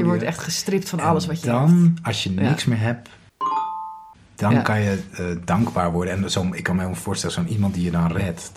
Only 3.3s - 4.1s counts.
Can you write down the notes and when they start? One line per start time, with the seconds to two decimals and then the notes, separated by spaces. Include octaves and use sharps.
3.41 C6
3.46 D6
3.51 A5
3.56 D#6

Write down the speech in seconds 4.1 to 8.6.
Dan Ja. kan je eh, dankbaar worden. En zo, ik kan me helemaal voorstellen, zo'n iemand die je dan redt.